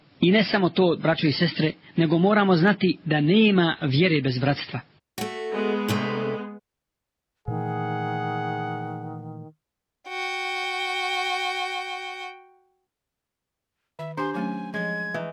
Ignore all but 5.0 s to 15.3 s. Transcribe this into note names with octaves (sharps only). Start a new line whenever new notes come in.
A3 F#4
G#3 B3
D2 C3 A3
A#2 D#3 E3 A3 G#4 F#5
F#4 G5
D#3 E5
D4 G4 C5 G#5 C6
F#3 A3 C#4 G#5
F3 G#3 D#5 G#6
E3 D#4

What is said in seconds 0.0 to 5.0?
I ne samo to, braćo i sestre, nego moramo znati da nema vjere bez bratstva.